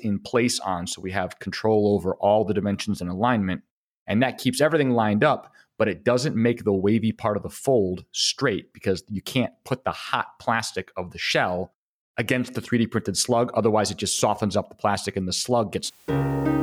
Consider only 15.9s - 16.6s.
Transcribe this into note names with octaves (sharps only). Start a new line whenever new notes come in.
C#2 C#3 G4 A#4
D#4 G4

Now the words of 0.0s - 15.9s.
in place on. So we have control over all the dimensions and alignment. And that keeps everything lined up, but it doesn't make the wavy part of the fold straight because you can't put the hot plastic of the shell against the 3D printed slug. Otherwise, it just softens up the plastic and the slug gets